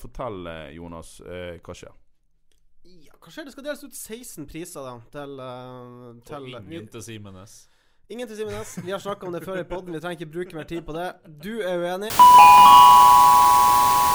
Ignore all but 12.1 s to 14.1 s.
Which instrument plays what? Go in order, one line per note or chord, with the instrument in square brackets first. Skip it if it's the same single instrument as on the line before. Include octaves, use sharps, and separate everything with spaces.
[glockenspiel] B5
B5
G#5
B5
C#6
B5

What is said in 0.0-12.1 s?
Fortell, Jonas, eh, hva skjer? Ja, hva skjer? Det skal deles ut 16 priser da til, eh, Og ingen til Simenes. Ingen til Simen S. Vi har snakka om det før i poden, vi trenger ikke bruke mer tid på det. Du er uenig.